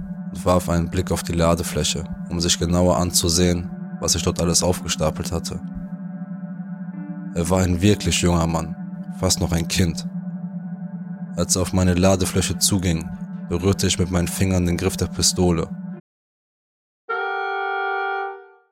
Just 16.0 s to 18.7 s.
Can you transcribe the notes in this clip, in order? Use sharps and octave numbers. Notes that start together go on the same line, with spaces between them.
G4 A4 A#4 F#5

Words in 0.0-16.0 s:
und warf einen Blick auf die Ladefläche, um sich genauer anzusehen, was ich dort alles aufgestapelt hatte. Er war ein wirklich junger Mann, fast noch ein Kind. Als er auf meine Ladefläche zuging, berührte ich mit meinen Fingern den Griff der Pistole,